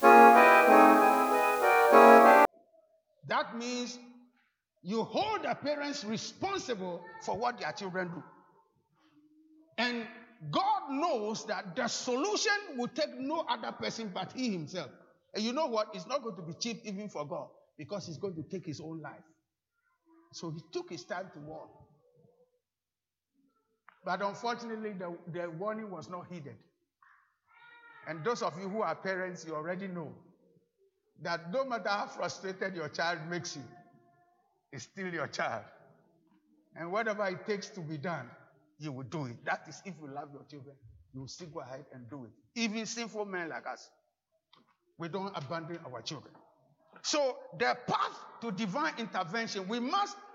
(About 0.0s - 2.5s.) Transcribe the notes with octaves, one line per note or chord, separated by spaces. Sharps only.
A#3 C#4 F4 G#4 C#5
E4 G4 B4 D#5 G5
A3 C4 D#4 G#4 C#5
C4 E4 G#4
G#4 B4 D#5
F#4 A#4 D5 G5
A#3 C#4 E4 G#4 C#5
D4 G4 C5